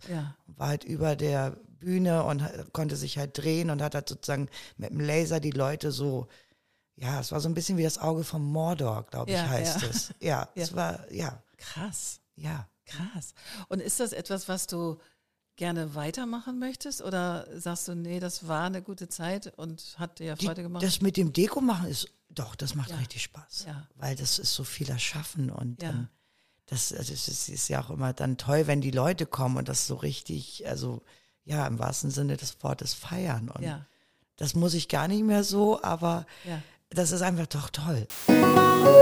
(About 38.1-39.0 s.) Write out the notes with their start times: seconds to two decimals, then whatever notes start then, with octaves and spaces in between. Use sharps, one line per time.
38.28 D#3 B3 D#4
38.42 F#4
38.56 F#4
38.85 C#3 C#5